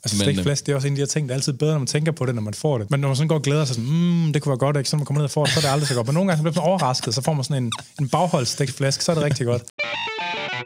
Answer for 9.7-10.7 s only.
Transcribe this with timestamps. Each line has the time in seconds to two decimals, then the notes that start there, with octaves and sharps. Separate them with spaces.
9.79 D5 F5
9.94 A5 A#5
10.07 A4
10.18 F5 A5
10.34 A3 D5
10.48 F#4 B4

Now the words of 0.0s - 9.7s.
Altså stegt øh, flæsk, det er også en af de her ting, der er altid bedre, når man tænker på det, når man får det. Men når man sådan går og glæder sig sådan, mm, det kunne være godt, ikke? så når man kommer ned og får det, så er det aldrig så godt. Men nogle gange så bliver man overrasket, så får man sådan en, en bagholdt stegt flæsk, så er det rigtig godt.